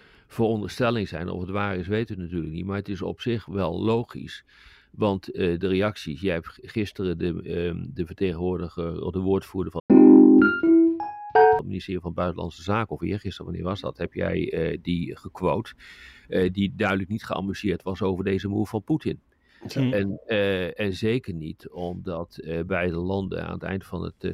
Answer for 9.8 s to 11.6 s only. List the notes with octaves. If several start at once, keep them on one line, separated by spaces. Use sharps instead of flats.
G#3 C4 D#4 F4 G4
F6
E4
G#5
A4 F#5 G#5 A#5 G6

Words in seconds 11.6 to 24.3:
het ministerie van Buitenlandse Zaken, of eergisteren, wanneer was dat, heb jij uh, die gequote, die duidelijk niet geamuseerd was over deze move van Poetin. En, uh, en zeker niet omdat uh, beide landen aan het eind van het uh,